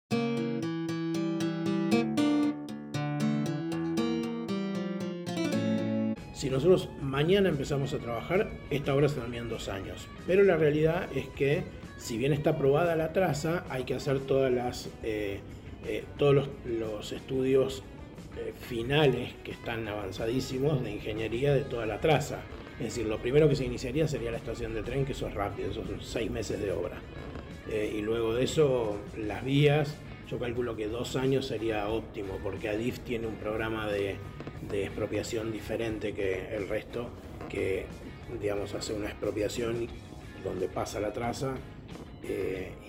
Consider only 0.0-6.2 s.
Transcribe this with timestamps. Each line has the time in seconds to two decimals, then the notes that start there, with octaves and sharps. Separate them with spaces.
0.11 C#3 A#3
0.37 E3
0.62 E3
0.89 E3
1.14 G3
1.40 E3
1.66 G3
1.91 D2 A#3
2.17 D2 A#3 D4
2.43 D2
2.69 D2
2.94 D3
3.20 E2 A3
3.46 E3
3.72 E2
3.97 E2 A#3
4.23 E2
4.48 G3
4.75 F3
5.00 F3
5.27 F3 F4
5.37 E4
5.44 D4
5.52 A2 A3 C#4
5.78 A2